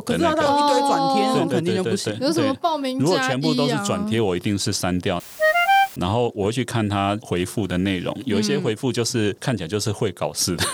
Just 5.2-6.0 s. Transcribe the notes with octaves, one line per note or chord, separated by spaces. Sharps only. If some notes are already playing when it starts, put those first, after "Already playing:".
D#5
F5
G5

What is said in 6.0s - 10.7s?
然后我会去看他回复的内容，有一些回复就是看起来就是会搞事的。